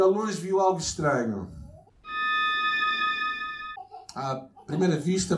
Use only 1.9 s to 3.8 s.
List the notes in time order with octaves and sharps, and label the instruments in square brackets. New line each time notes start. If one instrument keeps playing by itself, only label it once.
[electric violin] D#6 A6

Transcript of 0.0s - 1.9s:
ao longe viu algo estranho.